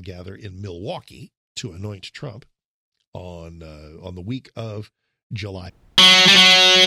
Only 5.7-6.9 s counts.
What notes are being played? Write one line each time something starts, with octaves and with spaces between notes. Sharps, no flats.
F#3
G3
F#3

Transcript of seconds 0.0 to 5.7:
gather in Milwaukee to anoint Trump on uh, on the week of July